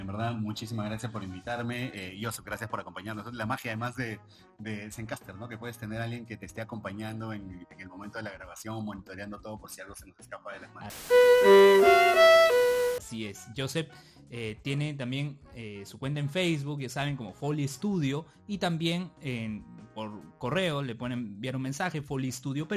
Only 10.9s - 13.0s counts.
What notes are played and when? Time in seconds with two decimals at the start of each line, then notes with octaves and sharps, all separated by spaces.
11.11 B4
11.43 G3 B5
11.82 F#4 F5
12.16 E5
12.52 B4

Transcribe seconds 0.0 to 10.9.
En verdad, muchísimas gracias por invitarme. Eh, gracias por acompañarnos. La magia además de de, Zencaster, ¿no? Que puedes tener a alguien que te esté acompañando en, el momento de la grabación, monitoreando todo por si algo se nos escapa de las manos.